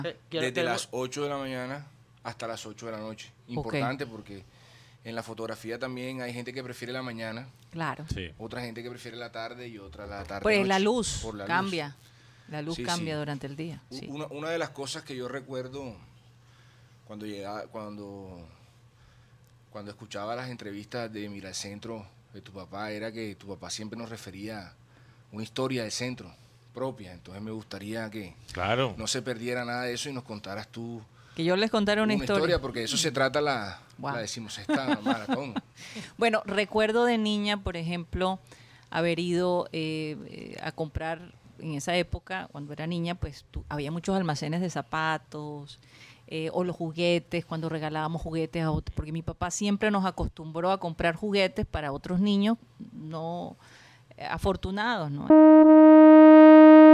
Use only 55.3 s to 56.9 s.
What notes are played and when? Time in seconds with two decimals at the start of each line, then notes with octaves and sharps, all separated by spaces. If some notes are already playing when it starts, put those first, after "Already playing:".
Already playing: D#4
55.65 D#4